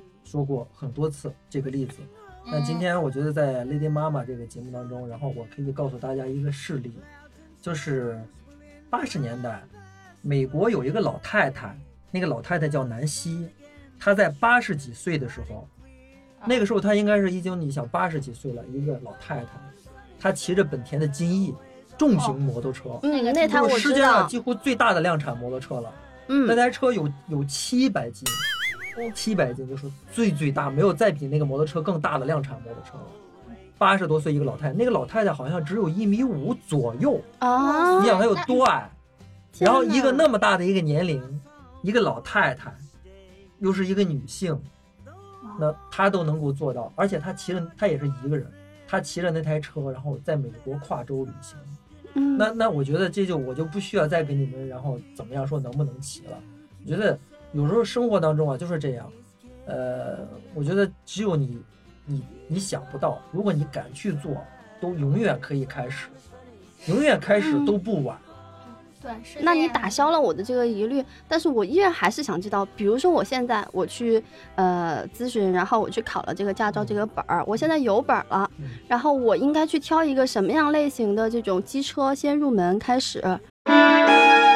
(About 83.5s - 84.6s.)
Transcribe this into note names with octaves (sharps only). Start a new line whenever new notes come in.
D4 E4
A#4 G#5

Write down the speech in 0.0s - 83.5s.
说过很多次这个例子，那今天我觉得在 Lady 妈妈这个节目当中，然后我可以告诉大家一个事例，就是八十年代，美国有一个老太太，那个老太太叫南希，她在八十几岁的时候，那个时候她应该是已经你想八十几岁了，一个老太太，她骑着本田的金翼重型摩托车，嗯，那个那台我世界上，几乎最大的量产摩托车了。嗯。那嗯，台车有有七百斤，七百斤就是最最大，没有再比那个摩托车更大的量产摩托车了。八十多岁一个老太太，那个老太太好像只有一米五左右，啊你，想她有多矮？然后一个那么大的一个年龄，一个老太太，又是一个女性，那她都能够做到，而且她骑着，她也是一个人，她骑着那台车，然后在美国跨州旅行。嗯，那那我觉得这就我就不需要再给你们，然后怎么样说能不能骑了。我觉得有时候生活当中啊就是这样，呃，我觉得只有你你你想不到，如果你敢去做，都永远可以开始，永远开始都不晚。对，是那你打消了我的这个疑虑，但是我依然还是想知道，比如说我现在我去呃咨询，然后我去考了这个驾照这个本儿，我现在有本儿了嗯，然后我应该去挑一个什么样类型的这种机车先入门开始？